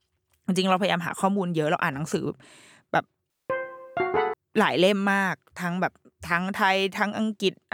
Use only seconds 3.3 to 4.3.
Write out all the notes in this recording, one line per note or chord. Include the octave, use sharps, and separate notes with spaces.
C5
F#4 F5
G#4 A4 F#5 B5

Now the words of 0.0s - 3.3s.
จริงเราพยายามหาข้อมูลเยอะเราอ่านหนังสือแบบ